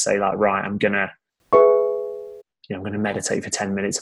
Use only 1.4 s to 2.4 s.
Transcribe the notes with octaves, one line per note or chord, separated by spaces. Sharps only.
G#4 B4 E5 C#6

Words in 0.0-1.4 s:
say like right, I'm gonna